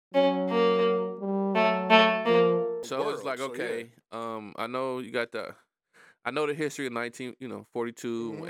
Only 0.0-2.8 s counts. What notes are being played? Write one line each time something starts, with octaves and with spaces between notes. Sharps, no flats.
F#3 C#4
A#3
G3
F#3 A3
A3
F3 A#3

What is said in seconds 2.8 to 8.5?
So world. it's like So, yeah. okay, um, I know you got the. I know the history of 19, you know, 42, Mhm.